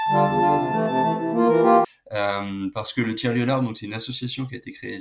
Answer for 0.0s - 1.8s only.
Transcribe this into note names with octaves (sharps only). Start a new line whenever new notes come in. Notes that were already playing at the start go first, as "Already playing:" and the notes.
Already playing: A5
D3 G3 D4 F4
E2
D3 G3 D4 F4
C3
E3 A3
C3 A5
E3 A3
E3
A#3 F4
E3 A#4
A#3 F4 G4